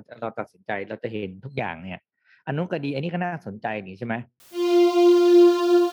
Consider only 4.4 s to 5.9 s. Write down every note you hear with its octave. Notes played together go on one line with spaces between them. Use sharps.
F4